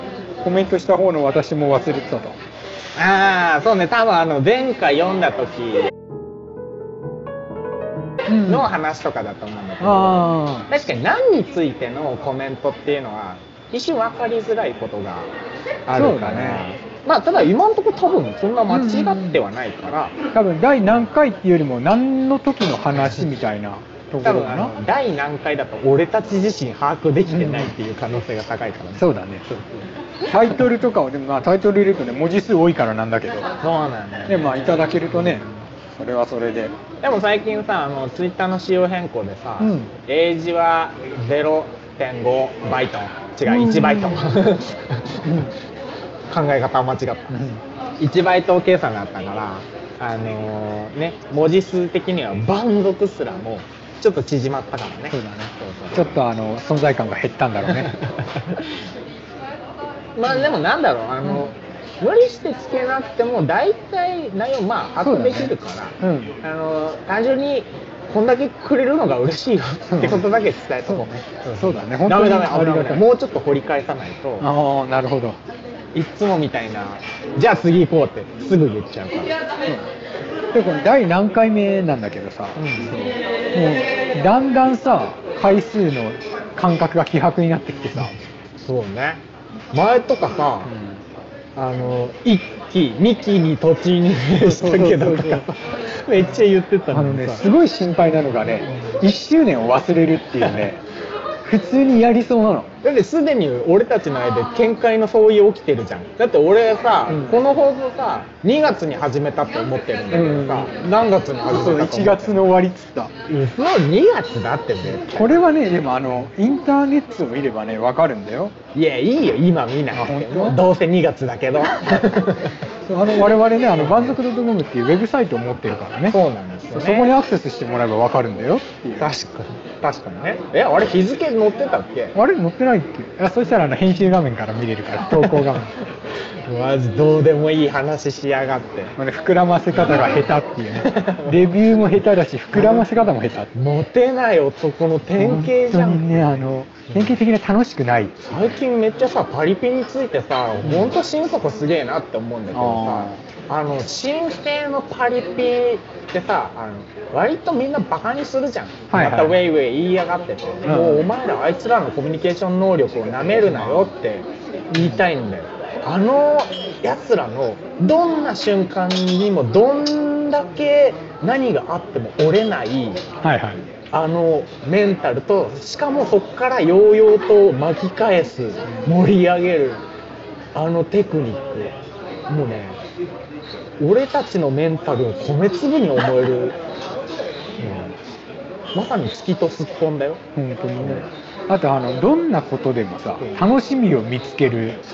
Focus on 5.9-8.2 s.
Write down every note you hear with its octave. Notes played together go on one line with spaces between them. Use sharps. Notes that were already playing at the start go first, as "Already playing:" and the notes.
Already playing: E1 A4
D#2 D#3 G#4
A4
E1 B4
G#4
A4
D#2 D#3 B4
C#5
E1
A4
B4
C#5
D#5
D#3